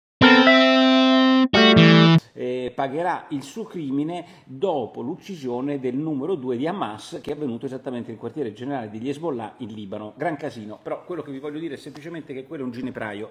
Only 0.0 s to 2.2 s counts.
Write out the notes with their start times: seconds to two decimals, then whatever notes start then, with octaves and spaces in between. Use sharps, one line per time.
0.22 B3 C4 A4 A#4
0.47 E5
1.54 G3 A3 F#4
1.77 E3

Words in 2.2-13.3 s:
eh, pagherà il suo crimine dopo l'uccisione del numero due di Hamas che è avvenuto esattamente nel quartiere generale degli Hezbollah in Libano. Gran casino, però quello che vi voglio dire è semplicemente che quello è un ginepraio